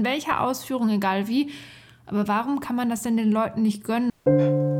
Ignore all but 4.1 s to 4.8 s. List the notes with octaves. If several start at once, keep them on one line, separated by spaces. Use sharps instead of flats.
D3 C5